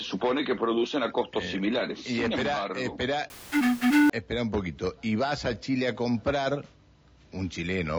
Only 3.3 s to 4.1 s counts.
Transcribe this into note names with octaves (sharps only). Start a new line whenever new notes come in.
D4
B3
B3
D4